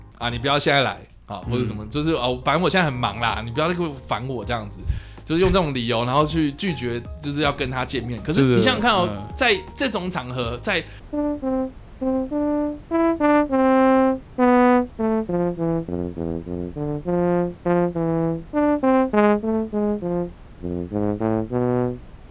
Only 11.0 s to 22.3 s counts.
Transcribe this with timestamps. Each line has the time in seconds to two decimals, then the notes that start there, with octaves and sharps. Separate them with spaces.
11.13 D4
11.43 C4
12.02 C4
12.32 D4
12.91 E4
13.20 D4
13.50 C4
14.38 B3
14.99 A3
15.29 F3
15.58 E3
15.88 F2
16.17 E2
16.46 F2
16.76 D3
17.06 F3
17.65 F3
17.95 E3
18.54 D4
18.83 C4
19.13 G#3
19.43 A3
19.73 G#3
20.02 F3
20.62 F2
20.91 G#2
21.20 A2
21.51 B2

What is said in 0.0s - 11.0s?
啊，你不要现在来啊，或者什么，就是哦，反正我现在很忙啦，你不要再给我烦我这样子，就是用这种理由，然后去拒绝，就是要跟他见面。可是你想想看哦，嗯在这种场合，在